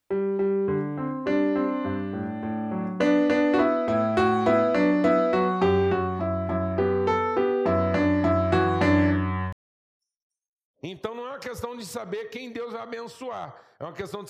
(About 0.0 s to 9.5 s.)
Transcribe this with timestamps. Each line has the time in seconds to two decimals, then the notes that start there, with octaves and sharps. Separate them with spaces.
0.10 G3
0.39 G3
0.68 D3
0.98 C4
1.26 G3 D4
1.56 C4
1.84 G2
2.13 A2
2.43 A2
2.71 F#3
3.00 B3 D4
3.30 B3 D4
3.54 F#4
3.58 B3 E4
3.87 A2 E4
4.17 A2 F#4
4.46 B3 E4
4.74 F#3 D4
5.04 B3 E4
5.33 F#3 F#4
5.61 F#2 G4
5.91 F#2 F#4
6.19 F#2 E4
6.49 F#2 E4
6.78 B3 G4
7.07 B3 A4
7.36 B3 G4
7.66 F#2 E4
7.94 F#2 D4
8.24 F#2 E4
8.52 E3 F#4
8.81 F#2 D4